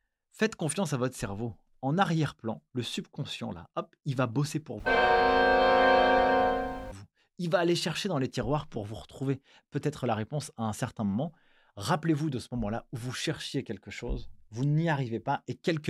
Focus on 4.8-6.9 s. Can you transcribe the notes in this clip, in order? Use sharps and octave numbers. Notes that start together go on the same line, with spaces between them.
B2 F#3 G#3 A#3 C4 C5